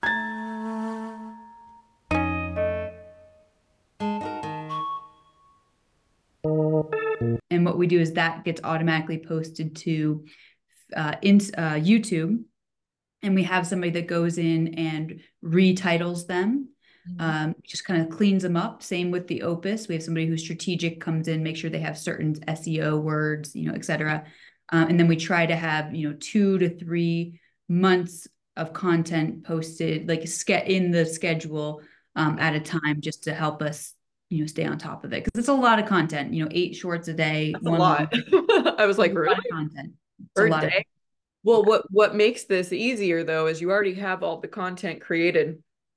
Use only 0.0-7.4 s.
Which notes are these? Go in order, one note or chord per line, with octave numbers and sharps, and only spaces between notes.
A3 A#5 G#6 A6
F2 C#4 D#4 D#5
A3 D#5
G#3 A5
D#4 F#4 A#4
D#3
C#6
D#3
A4
A#2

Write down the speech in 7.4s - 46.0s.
And what we do is that gets automatically posted to uh, in, uh, YouTube. And we have somebody that goes in and retitles them, mm-hmm. um, just kind of cleans them up. Same with the Opus. We have somebody who's strategic comes in, make sure they have certain SEO words, you know, et cetera. Um, and then we try to have, you know, two to three months of content posted, like in the schedule um, at a time, just to help us, you know, stay on top of it. Because it's a lot of content. You know, eight shorts a day. That's a lot. I was like, really? content. Per day. Of- well, what what makes this easier though is you already have all the content created.